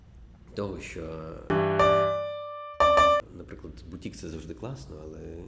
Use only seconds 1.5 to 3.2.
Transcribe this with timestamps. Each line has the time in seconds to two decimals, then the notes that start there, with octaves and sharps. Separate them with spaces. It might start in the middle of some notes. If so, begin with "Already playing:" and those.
Already playing: G2 E3 G3
1.79 D5
2.80 D5
2.97 D5